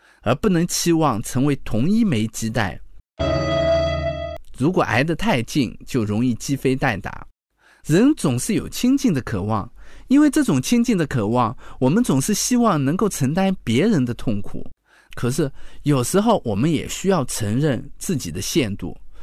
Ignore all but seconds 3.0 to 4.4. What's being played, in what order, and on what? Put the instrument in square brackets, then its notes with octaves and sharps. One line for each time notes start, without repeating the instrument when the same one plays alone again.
[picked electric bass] D#2 C#3 E3 [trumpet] D#5 [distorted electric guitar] E5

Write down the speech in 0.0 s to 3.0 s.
而不能期望成为同一枚鸡蛋。